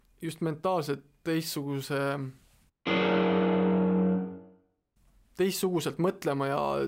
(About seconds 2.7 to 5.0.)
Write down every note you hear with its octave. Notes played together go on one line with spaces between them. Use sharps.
F#2 C#4 D4 E4 G#4 A#4